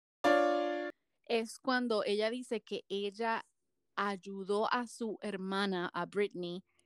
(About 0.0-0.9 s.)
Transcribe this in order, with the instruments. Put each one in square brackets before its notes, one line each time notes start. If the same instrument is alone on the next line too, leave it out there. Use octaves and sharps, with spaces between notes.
[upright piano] D4 F4 C#5 D5